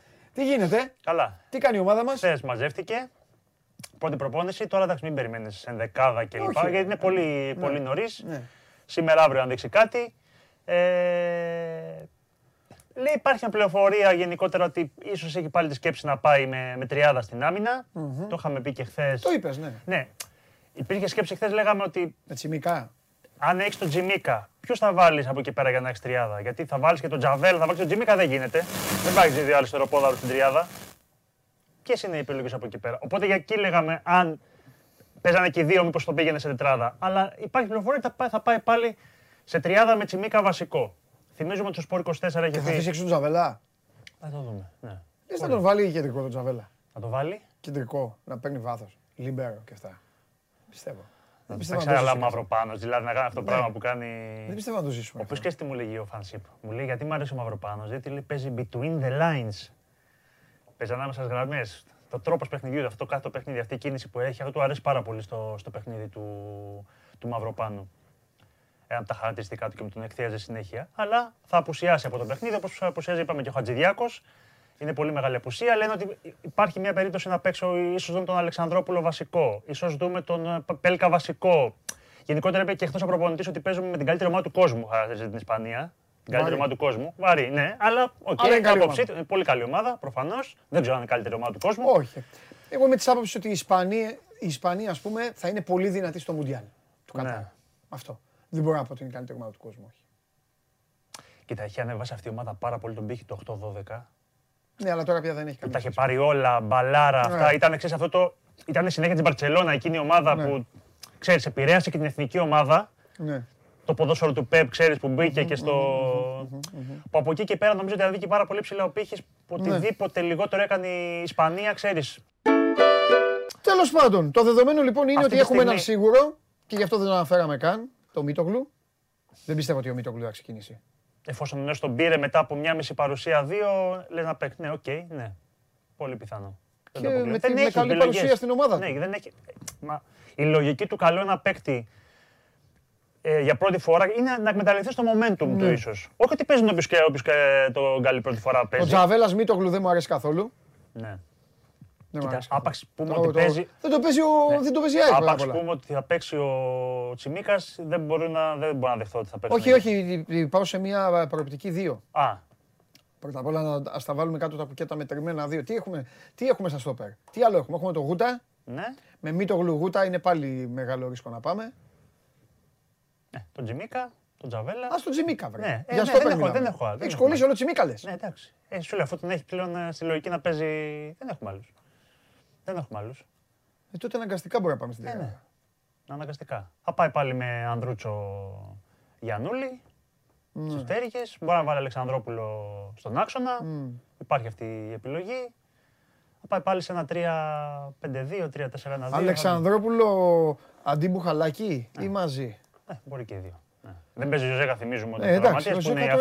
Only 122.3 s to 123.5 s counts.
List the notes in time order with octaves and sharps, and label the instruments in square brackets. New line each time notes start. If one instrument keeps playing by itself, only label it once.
[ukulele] C#4 E4 A4
[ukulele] G4 B4 E5 [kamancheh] D5
[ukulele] G4 B4 E5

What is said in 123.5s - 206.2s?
Τέλος πάντων, το δεδομένο λοιπόν είναι Αυτή ότι τη έχουμε έναν στιγμή- σίγουρο και γι' αυτό δεν το αναφέραμε καν, το Μίτογλου. Δεν πιστεύω ότι ο Μίτογλου θα ξεκινήσει. Εφόσον ο Νέος τον πήρε μετά από μια μισή παρουσία, δύο, λες να παίξει. Ναι, οκ, ναι. Πολύ πιθανό. Δεν Και το αποκλείω. με Δεν τη- με έχει καλή επιλογές. παρουσία στην ομάδα Ναι, του. δεν έχει. Μα, η λογική του καλό ένα παίκτη ε, για πρώτη φορά είναι να εκμεταλλευτείς το momentum του Ναι. ίσως. Όχι ότι παίζει όποιο και όποιος και τον καλή πρώτη φορά Ο παίζει. Τζαβέλας Μίτογλου δεν μου αρέσει καθόλου. Ναι. Δεν μου Κοίτα, αρέσει καθόλου. άπαξ πούμε Το- ότι το- παίζει. Δεν το παίζει ο, δεν το παίζει η ΑΕΚ, πρώτα απ' Άπαξ όλα. πούμε ότι θα παίξει ο Τσιμίκας, δεν, μπορεί να, δεν μπορώ να δεχτώ ότι θα παίξει. Όχι, όχι, πάω σε μια προοπτική δύο. Α, Πρώτα απ' όλα να ας τα βάλουμε κάτω τα κουκέτα μετρημένα δύο. Τι έχουμε, τι έχουμε στα στόπερ; Τι άλλο έχουμε; Έχουμε το Γούτα. ναι. Με Μίτογλου Γούτα είναι πάλι μεγάλο ρίσκο να πάμε. ναι. Τον Τσιμίκα, τον Τζαβέλα. Α το Τζιμίκα, βρε. Ναι, ε, Για ναι, στόπερ δεν έχω- μιλάμε. δεν έχω άλλο, δεν Έχεις έχω κολλήσει άλλο. όλο Τσιμίκα λες. Ναι, εντάξει. Ε, σου λέω, αφού τον έχει πλέον ε, στη λογική να παίζει. Δεν έχουμε άλλους. Δεν έχουμε άλλους. Ε, τότε αναγκαστικά μπορεί να πάμε στην Ε, τριάδα. ναι. Αναγκαστικά. Θα πάει πάλι με Ανδρούτσο Γιανούλη Ναι. στους τέρικε. Μπορεί να βάλει Αλεξανδρόπουλο στον άξονα. Υπάρχει αυτή η επιλογή. Θα πάει πάλι σε ένα 3-5-2, 3-4-1-2. Αλεξανδρόπουλο αντί Μπουχαλάκη ή μαζί; Ε, μπορεί και οι δύο. Ναι. Δεν παίζει ο Ζέκα, θυμίζουμε ότι Ε, είναι εντάξει, τραυματίας, ο που είναι Ζέκα το